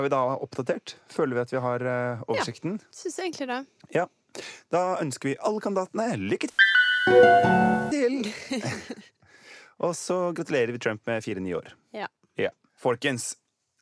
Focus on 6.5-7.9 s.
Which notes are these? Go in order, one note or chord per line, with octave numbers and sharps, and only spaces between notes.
G6 A6 B6
F#6
F#4 B4
F5
D2 F#3 A5